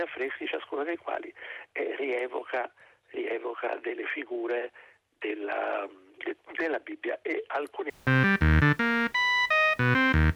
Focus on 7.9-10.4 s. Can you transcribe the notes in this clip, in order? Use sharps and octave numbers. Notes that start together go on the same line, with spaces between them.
C3
G3
D#2
D3
A#3
B5
D#5
B2
C4
D#2